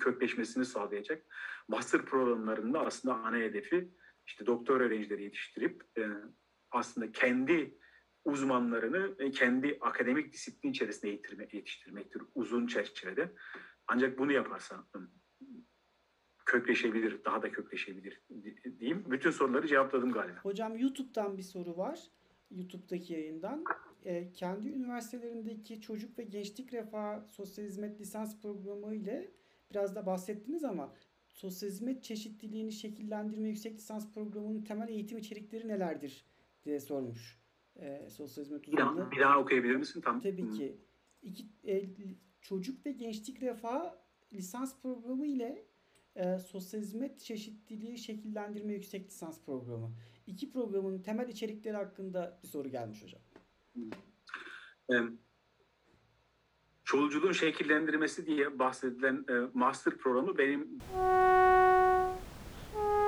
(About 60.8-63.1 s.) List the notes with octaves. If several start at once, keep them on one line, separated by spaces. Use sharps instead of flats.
F#4
G#4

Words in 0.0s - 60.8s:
kökleşmesini sağlayacak. Master programlarında aslında ana hedefi işte doktor öğrencileri yetiştirip e, aslında kendi uzmanlarını e, kendi akademik disiplin içerisinde eğitirme, yetiştirmektir uzun çerçevede. Ancak bunu yaparsa e, kökleşebilir, daha da kökleşebilir di- diyeyim. Bütün soruları cevapladım galiba. Hocam YouTube'dan bir soru var. YouTube'daki yayından. Ee, kendi üniversitelerindeki çocuk ve gençlik refah sosyal hizmet lisans programı ile biraz da bahsettiniz ama sosyal hizmet çeşitliliğini şekillendirme yüksek lisans programının temel eğitim içerikleri nelerdir diye sormuş. Ee, sosyal hizmet uzmanı. bir daha okuyabilir misin? Tam. Tabii ki. İki, e, çocuk ve gençlik refah lisans programı ile e, sosyal hizmet çeşitliliği şekillendirme yüksek lisans programı. İki programın temel içerikleri hakkında bir soru gelmiş hocam. Çoğulculuğun şekillendirmesi diye bahsedilen e, master programı benim